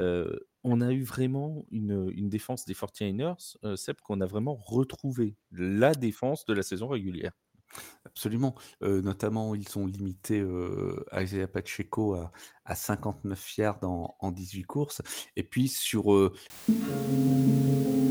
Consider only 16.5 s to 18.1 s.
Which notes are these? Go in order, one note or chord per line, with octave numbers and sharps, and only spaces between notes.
A3
C#3
C4
C#3
A3
C#3
C4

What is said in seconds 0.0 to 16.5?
On a eu vraiment une, défense des 49ers, Seb, qu'on a vraiment retrouvé la défense de la saison régulière. Absolument. Euh, notamment, ils sont limités euh, Isaiah Pacheco à, à 59 yards en, en 18 courses. Et puis sur euh,